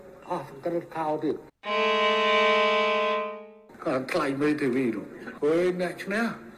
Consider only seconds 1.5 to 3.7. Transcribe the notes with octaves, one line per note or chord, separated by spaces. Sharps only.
G#3 A3